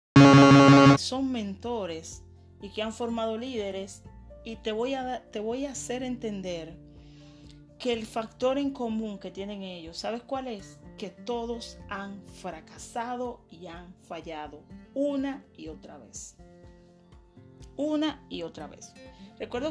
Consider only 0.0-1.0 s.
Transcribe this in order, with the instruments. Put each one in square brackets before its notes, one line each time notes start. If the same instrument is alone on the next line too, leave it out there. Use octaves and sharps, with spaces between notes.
[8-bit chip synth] C#3 C#4